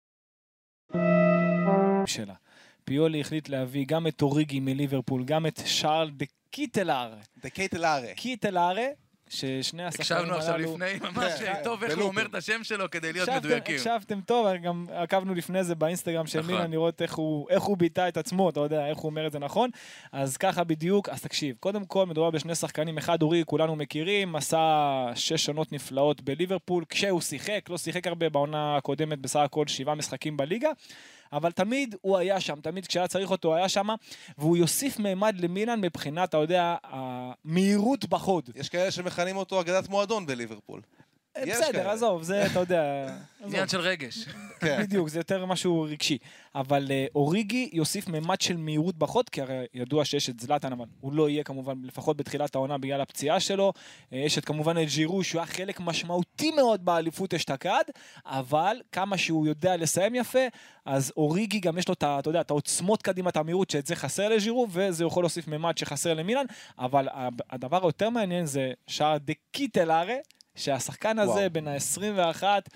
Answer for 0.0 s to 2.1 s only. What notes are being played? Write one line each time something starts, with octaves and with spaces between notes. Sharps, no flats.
F3 D#5 E5
G3